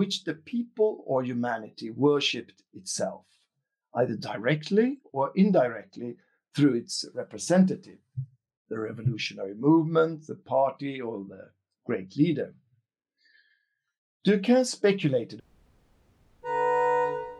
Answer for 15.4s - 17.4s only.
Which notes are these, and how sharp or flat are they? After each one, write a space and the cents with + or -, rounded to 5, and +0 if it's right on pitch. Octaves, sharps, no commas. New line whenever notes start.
D3 +0 B4 +0 A#5 +0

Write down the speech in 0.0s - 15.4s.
which the people or humanity worshipped itself, either directly or indirectly through its representative, the revolutionary movement, the party, or the great leader. Durkheim speculated